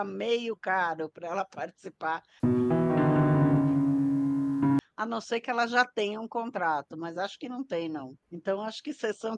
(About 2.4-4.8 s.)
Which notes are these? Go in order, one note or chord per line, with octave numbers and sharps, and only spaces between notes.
B2
E3
D#3
D3
D3
C#3
C#3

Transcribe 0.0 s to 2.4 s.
meio caro para ela participar,